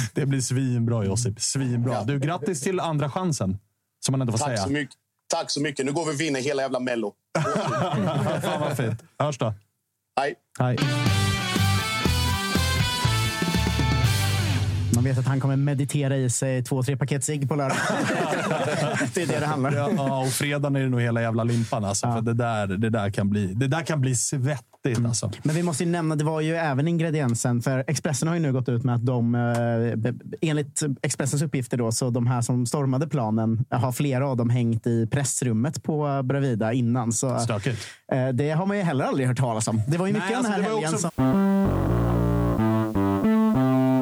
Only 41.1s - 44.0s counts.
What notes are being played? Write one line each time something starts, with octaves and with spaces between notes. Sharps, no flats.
C3
G3
F#1
A#1
A2
G2
A3
C3